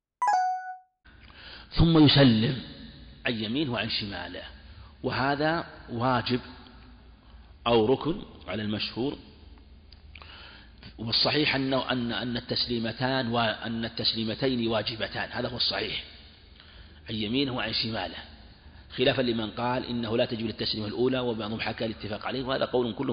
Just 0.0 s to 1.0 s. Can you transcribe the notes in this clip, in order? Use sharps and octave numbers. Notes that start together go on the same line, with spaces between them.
B5
G#5
F#5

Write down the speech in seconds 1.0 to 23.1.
ثم يسلم عن يمينه وعن شماله. وهذا واجب أو ركن على المشهور. والصحيح أنه أن أن التسليمتان وأن التسليمتين واجبتان. هذا هو الصحيح. عن يمينه وعن شماله. خلافا لمن قال إنه لا تجب للتسليمة الأولى وبعضهم حكى الاتفاق عليه وهذا قول كله